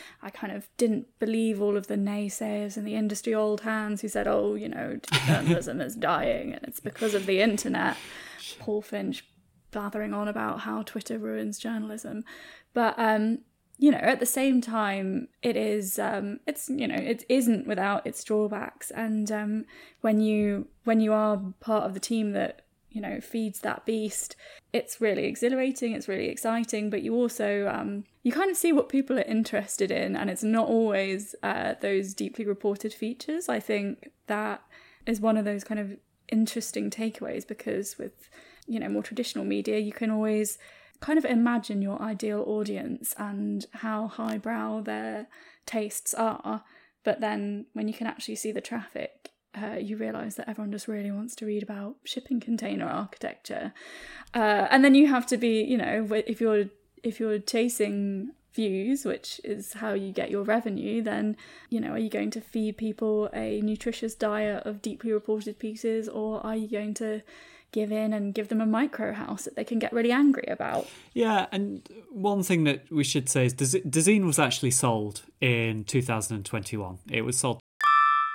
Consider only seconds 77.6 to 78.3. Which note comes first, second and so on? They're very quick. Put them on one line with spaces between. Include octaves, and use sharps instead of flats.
A6 D6 E6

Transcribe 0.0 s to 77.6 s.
I kind of didn't believe all of the naysayers and the industry old hands who said, oh, you know, journalism is dying and it's because of the internet. Paul Finch blathering on about how Twitter ruins journalism. But um, you know, at the same time, it is um, it's you know it isn't without its drawbacks. And um, when you when you are part of the team that you know feeds that beast, it's really exhilarating. It's really exciting. But you also um, you kind of see what people are interested in, and it's not always uh, those deeply reported features. I think that is one of those kind of interesting takeaways because with you know more traditional media you can always kind of imagine your ideal audience and how highbrow their tastes are but then when you can actually see the traffic uh, you realize that everyone just really wants to read about shipping container architecture. Uh, and then you have to be you know if you're if you're chasing views which is how you get your revenue then you know are you going to feed people a nutritious diet of deeply reported pieces or are you going to give in and give them a micro house that they can get really angry about. Yeah, and one thing that we should say is Dezeen was actually sold in 2021. It was sold